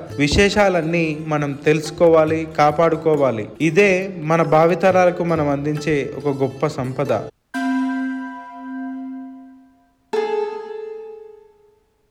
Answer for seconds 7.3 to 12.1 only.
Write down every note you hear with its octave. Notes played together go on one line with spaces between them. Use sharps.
C4 F5 B5 G6
G#4 A4